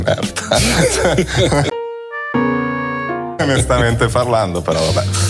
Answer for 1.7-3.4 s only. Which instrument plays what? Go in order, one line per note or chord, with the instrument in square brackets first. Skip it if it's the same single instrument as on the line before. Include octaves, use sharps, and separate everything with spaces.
[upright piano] A#4
[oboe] D5
[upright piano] E2 C#3 A#4 [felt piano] B3 [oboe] C#5
[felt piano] F4